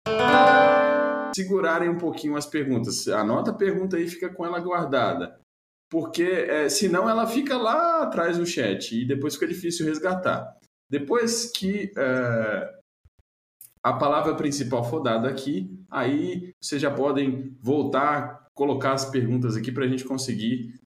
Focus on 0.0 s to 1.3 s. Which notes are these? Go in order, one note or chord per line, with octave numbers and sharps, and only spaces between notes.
A3
B3
C4 D4
D4